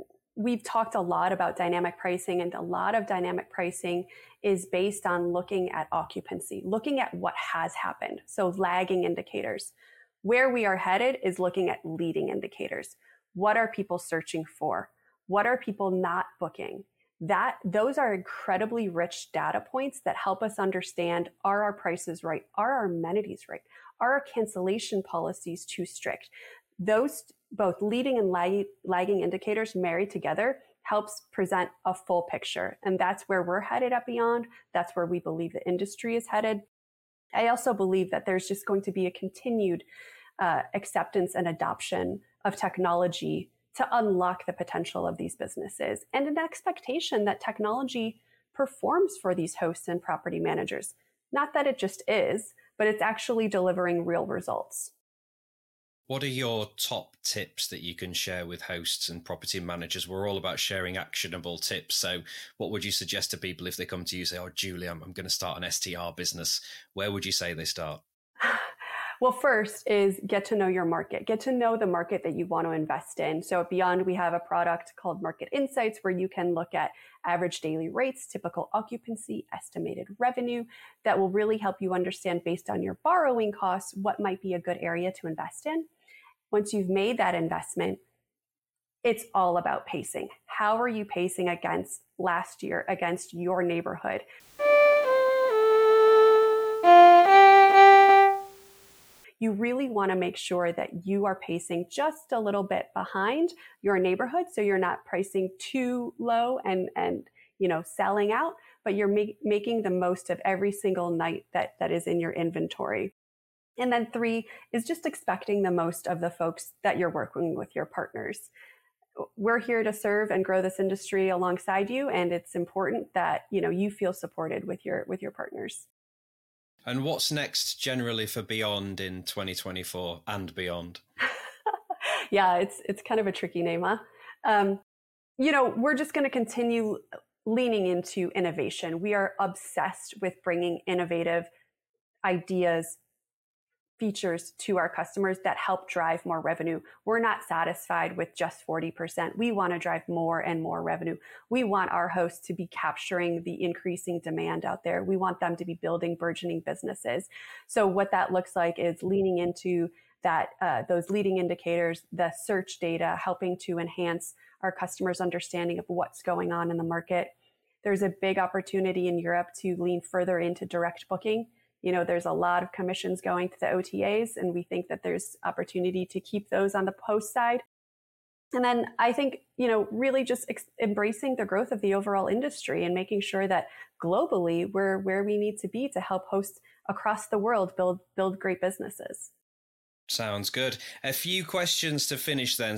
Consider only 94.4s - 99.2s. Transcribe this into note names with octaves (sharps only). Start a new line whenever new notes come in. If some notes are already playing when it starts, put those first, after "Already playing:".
D5
C5
A4
F4
G4
G4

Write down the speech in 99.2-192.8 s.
You really want to make sure that you are pacing just a little bit behind your neighborhood. So you're not pricing too low and, and, you know, selling out, but you're ma- making the most of every single night that, that is in your inventory. And then three is just expecting the most of the folks that you're working with your partners we're here to serve and grow this industry alongside you and it's important that you know you feel supported with your with your partners. And what's next generally for beyond in 2024 and beyond? Yeah it's it's kind of a tricky name huh? Um, you know we're just going to continue leaning into innovation. We are obsessed with bringing innovative ideas features to our customers that help drive more revenue. We're not satisfied with just 40%. We want to drive more and more revenue. We want our hosts to be capturing the increasing demand out there. We want them to be building burgeoning businesses. So what that looks like is leaning into that uh, those leading indicators, the search data, helping to enhance our customers' understanding of what's going on in the market. There's a big opportunity in Europe to lean further into direct booking you know, there's a lot of commissions going to the OTAs, and we think that there's opportunity to keep those on the post side. And then I think, you know, really just ex- embracing the growth of the overall industry and making sure that globally we're where we need to be to help hosts across the world build, build great businesses. Sounds good. A few questions to finish then.